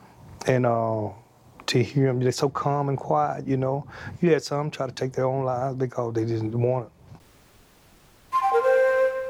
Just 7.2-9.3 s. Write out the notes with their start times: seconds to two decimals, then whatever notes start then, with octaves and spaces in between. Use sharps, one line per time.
8.33 C6
8.43 G5
8.53 A#4
8.63 C5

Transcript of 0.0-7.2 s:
And uh, to hear them, they're so calm and quiet, you know. You had some try to take their own lives because they didn't want